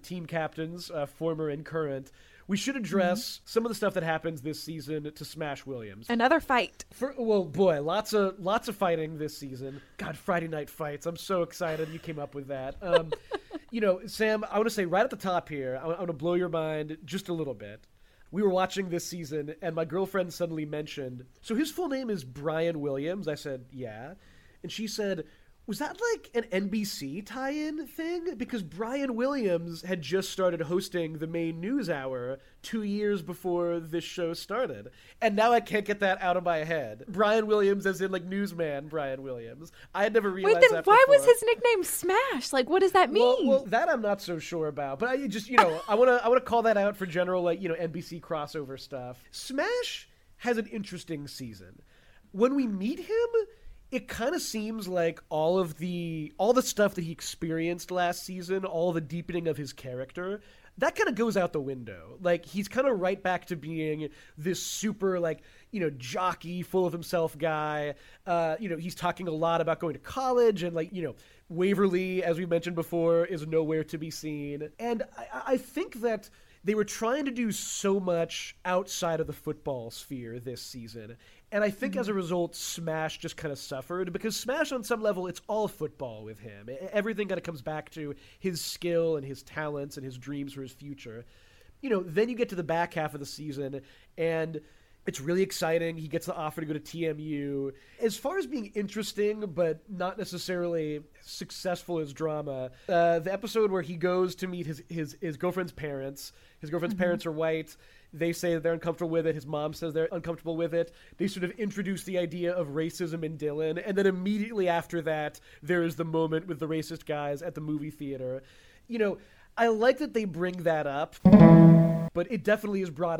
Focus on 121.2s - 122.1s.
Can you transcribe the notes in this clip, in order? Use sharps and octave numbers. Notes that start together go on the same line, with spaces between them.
F#3
G#3
E3